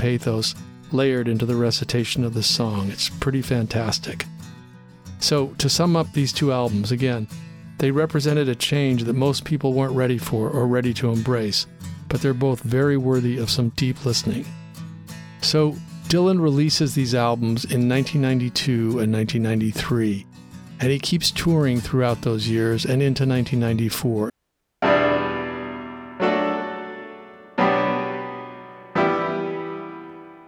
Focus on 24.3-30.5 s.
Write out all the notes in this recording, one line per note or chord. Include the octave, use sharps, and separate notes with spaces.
E2 B2 G3 B3 D4
F#3 A3 D4 F#4 A4
B2 F#3 B3 D4 G4
E3 G3 B3 E4 G4